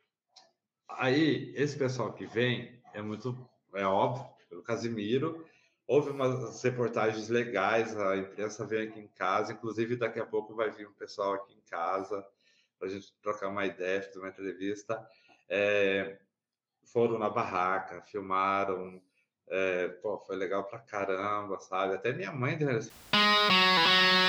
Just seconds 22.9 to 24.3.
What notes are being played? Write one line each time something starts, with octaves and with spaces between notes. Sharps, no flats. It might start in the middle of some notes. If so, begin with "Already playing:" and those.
G#3
F#3
E3
F#3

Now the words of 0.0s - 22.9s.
Aí, esse pessoal que vem é muito, é óbvio, pelo Casimiro, houve umas reportagens legais, a imprensa vem aqui em casa, inclusive daqui a pouco vai vir um pessoal aqui em casa para a gente trocar uma ideia, fazer uma entrevista. É, foram na barraca, filmaram, é, pô, foi legal pra caramba, sabe? Até minha mãe deu,